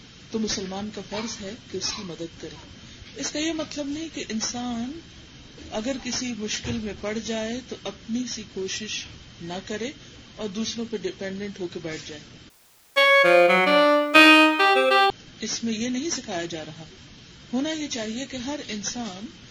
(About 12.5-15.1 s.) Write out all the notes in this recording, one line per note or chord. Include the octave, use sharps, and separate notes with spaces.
C#5
F3
F#3
D4
D#4
G4
C4
G4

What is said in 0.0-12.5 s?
تو مسلمان کا فرض ہے کہ اس کی مدد کرے۔ اس کا یہ مطلب نہیں کہ انسان اگر کسی مشکل میں پڑ جائے تو اپنی سی کوشش نہ کرے اور دوسروں پہ ڈپینڈنٹ ہو کے بیٹھ جائے۔